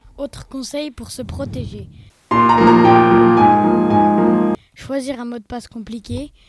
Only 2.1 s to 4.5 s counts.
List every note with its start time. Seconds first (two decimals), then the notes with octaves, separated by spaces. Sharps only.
2.31 A#2 C6
2.49 A#5
2.58 F3 A#3
2.67 A#5
2.84 A#2 G5
3.11 F3 A#3
3.37 G#2 G#5
3.64 F3 A#3
3.90 G#2 G#5
4.17 F3 A#3